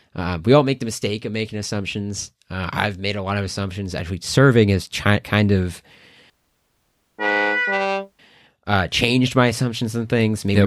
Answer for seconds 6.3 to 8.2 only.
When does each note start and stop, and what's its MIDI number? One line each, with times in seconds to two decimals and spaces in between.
7.20 7.52 44
7.20 7.81 71
7.68 7.98 55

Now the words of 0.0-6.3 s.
Uh, we all make the mistake of making assumptions. Uh, I've made a lot of assumptions. Actually, serving has chi- kind of